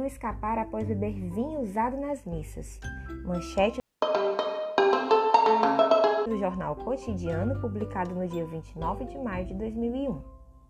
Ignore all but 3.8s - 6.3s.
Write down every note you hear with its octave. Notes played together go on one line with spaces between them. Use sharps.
D#5
G3
D#5
G4
C4
A4
A#5
A3
C#3
E5
E5
G#4